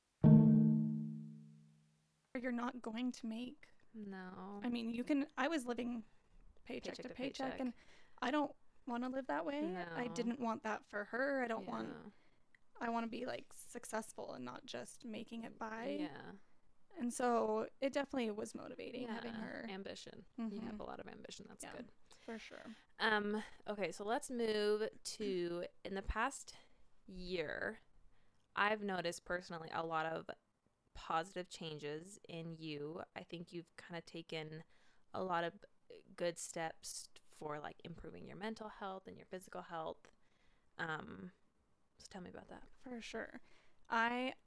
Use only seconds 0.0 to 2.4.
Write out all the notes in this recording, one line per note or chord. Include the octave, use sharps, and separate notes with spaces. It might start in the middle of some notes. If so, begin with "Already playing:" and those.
D#3 A3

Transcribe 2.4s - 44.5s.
you're not going to make. No. I mean, you can. I was living paycheck, Paycheck to paycheck, paycheck. and I don't want to live that way. I didn't want that for her. I don't want. I want to be like successful and not just making it by. Yeah. And so it definitely was motivating Yeah. having her Ambition. You have a lot of ambition. That's Yeah. good. for sure. Um, okay, so let's move to in the past year, I've noticed personally a lot of positive changes in you. I think you've kind of taken a lot of good steps for like improving your mental health and your physical health. Um, so tell me about that. For sure. I